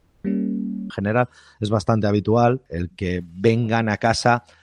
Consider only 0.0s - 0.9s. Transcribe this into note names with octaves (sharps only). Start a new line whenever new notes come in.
G3 A#3 C#4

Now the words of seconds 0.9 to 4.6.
general es bastante habitual el que vengan a casa